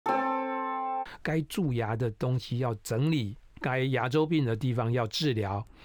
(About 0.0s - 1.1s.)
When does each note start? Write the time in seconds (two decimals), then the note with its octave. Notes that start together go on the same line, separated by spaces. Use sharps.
0.06 C4 A4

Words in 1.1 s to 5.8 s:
该蛀牙的东西要整理，该牙周病的地方要治疗，